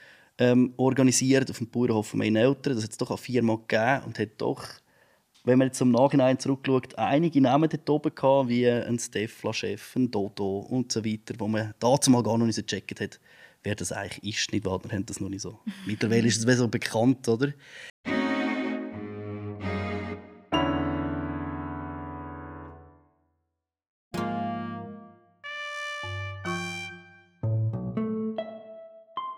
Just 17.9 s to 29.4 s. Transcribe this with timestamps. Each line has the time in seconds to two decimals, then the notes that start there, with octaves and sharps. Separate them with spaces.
18.05 A3 C4 C#4 D#4 F#4
18.92 G#2
19.60 F#2 G3 A#3 D#4 G#4
20.52 E2 D3 C#4 E4 B5 F7
24.14 G#2 F3 G#3 A#3 F4
25.45 D5
26.03 G2
26.45 F3 F4 G5 C#6
27.43 A2
27.73 B1
27.97 A3
28.38 E5
29.17 C6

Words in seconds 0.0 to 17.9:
ähm, organisiert auf dem Bauernhof von meinen Eltern. Das hat es doch auch viermal gegeben und hat doch, wenn man jetzt im Nachhinein zurückschaut, einige Namen dort oben gehabt, wie ein Stefla-Chef, ein Dodo und so weiter, wo man dazu mal gar noch nicht gecheckt hat, wer das eigentlich ist. Nicht wahr? Wir haben das noch nicht so. Mittlerweile ist es so bekannt, oder?